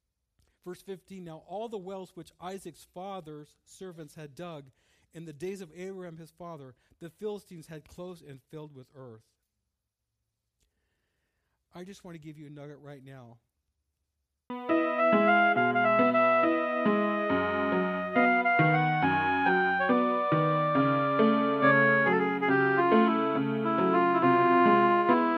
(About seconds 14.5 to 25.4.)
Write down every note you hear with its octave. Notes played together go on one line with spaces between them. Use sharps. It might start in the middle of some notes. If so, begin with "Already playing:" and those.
Already playing: B3
E4 D#5
E5
G#3
F5
B2 F5
F5
E5
B3
E5
E4 D#5
G#3
F#2
F#3
B3 F5
F5
D#3
F#5
F#2 G#5
F#3 G5
C#5
B3 D5
D#3
C#3
A3
C#3 C#5
F#3 G#4
A4
G#4
G#4
C#3 G4
F4
A3
E4
C#3
E4
F#3
F4
E4
C3 F4
G#3
B3 E4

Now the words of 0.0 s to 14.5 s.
Verse 15 Now all the wells which Isaac's father's servants had dug in the days of Abraham his father, the Philistines had closed and filled with earth. I just want to give you a nugget right now.